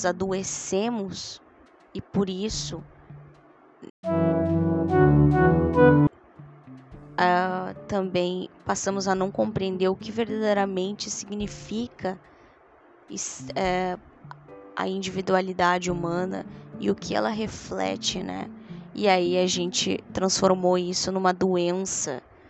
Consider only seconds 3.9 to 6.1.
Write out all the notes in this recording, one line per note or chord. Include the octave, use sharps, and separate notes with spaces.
F#2 E3 E4
F#2 E3
D2 D3 F#3 F#4
E2 E3 F#3 F#4
D3 B3 B4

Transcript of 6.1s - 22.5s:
uh, também passamos a não compreender o que verdadeiramente significa uh, a individualidade humana e o que ela reflete, né? E aí a gente transformou isso numa doença